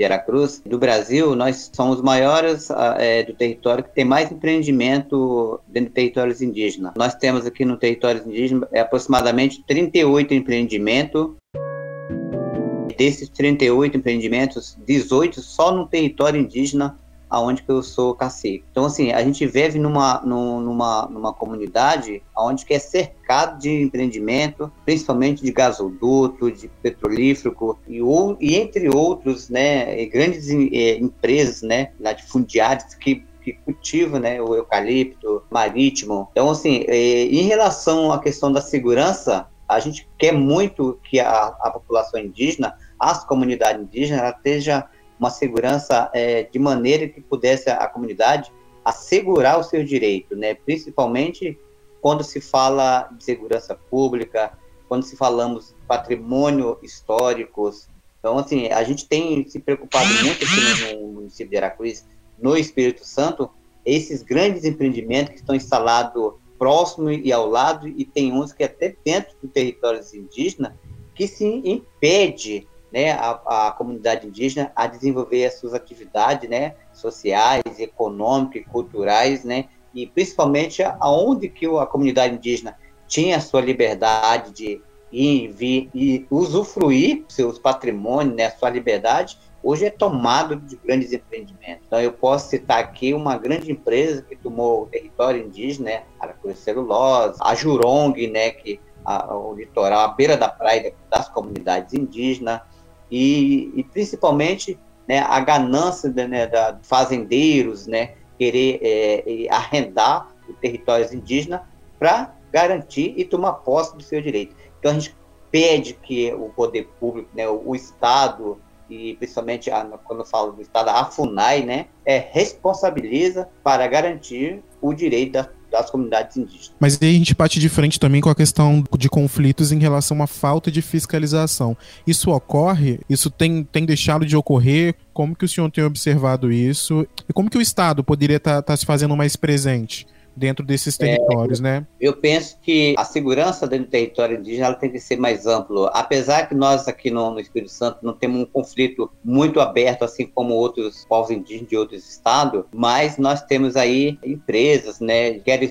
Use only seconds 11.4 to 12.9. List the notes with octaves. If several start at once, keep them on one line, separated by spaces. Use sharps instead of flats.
D3 B4 C#5
E3 F3 A3 C4 E4
C3 B3 F4 G4 D5
A#3 B3 C#4 E4 A4